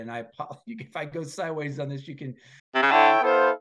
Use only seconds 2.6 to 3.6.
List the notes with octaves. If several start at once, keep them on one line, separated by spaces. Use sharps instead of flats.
C3
C#3
D3 E4 A4 C#5 E5 G5
B3 E4 A4 C5 F5